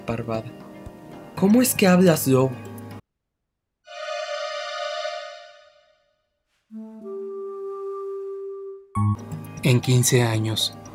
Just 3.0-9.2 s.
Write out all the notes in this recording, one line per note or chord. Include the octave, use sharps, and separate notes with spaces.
D5 D#5 F5 D#6 F#6
A3
G4
G#2 C#6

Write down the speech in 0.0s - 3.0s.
parvada. ¿Cómo es que hablas lobo?